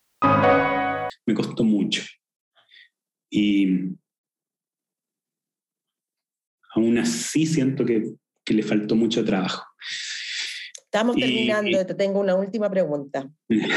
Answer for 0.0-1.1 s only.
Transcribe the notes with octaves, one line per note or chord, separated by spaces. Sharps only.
G#1 C#4 B5 D#6
B4 C#5 D#5 F#5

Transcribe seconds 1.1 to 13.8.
me costó mucho. Y aún así siento que, que le faltó mucho trabajo. Estamos terminando, te tengo una última pregunta.